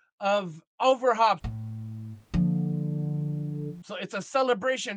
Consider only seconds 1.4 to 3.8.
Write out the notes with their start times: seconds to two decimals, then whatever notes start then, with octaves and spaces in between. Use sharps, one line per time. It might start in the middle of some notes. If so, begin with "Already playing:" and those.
1.44 A2
2.34 D3 F3 A#3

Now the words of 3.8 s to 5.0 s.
So it's a celebration.